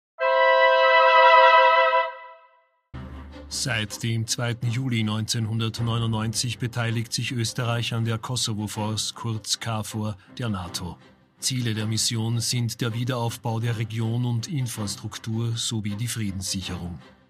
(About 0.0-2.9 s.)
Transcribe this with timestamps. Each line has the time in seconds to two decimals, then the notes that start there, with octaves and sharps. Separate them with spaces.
0.20 C5 E5 B5